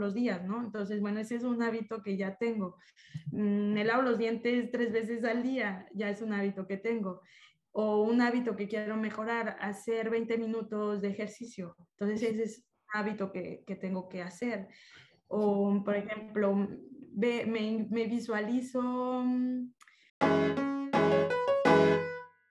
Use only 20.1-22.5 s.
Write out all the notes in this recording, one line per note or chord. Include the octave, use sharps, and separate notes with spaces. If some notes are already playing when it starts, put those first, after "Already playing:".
F#2 E3 G#3 C#4
C#4
F#2 E3 G#3 C#4
C#5
B4
C#5
F#2 E3 G#3 B4